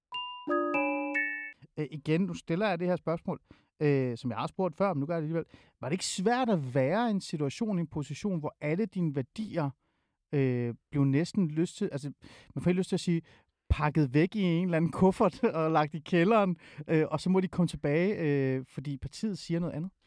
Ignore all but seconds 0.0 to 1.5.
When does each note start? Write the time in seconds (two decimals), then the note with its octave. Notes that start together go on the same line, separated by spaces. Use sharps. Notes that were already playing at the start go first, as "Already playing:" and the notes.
0.12 B5 F7
0.47 D4 F4 D5 D#6 G#6
0.74 D4 C#5 G#5 B5 D7 E7
1.14 A6 A#6 C#7 E7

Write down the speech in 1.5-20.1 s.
Øh, igen, nu stiller jeg det her spørgsmål øh, som jeg har spurgt før, men nu gør jeg det alligevel. Var det ikke svært at være i en situation, i en position, hvor alle dine værdier øh, blev næsten lyst til, altså man får lyst til at sige, pakket væk i en eller anden kuffert og lagt i kælderen, øh, og så må de komme tilbage, øh, fordi partiet siger noget andet.